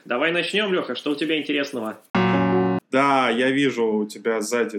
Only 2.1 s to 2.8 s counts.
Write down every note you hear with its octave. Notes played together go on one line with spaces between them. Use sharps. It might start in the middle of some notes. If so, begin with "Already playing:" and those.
A#2 F#3
C#4
F#4